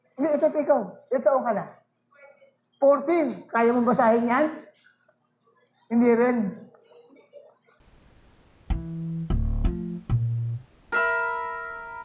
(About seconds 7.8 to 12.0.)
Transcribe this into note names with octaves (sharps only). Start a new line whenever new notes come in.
E3
D1
F3 A3
A#2
A#4 E5 B5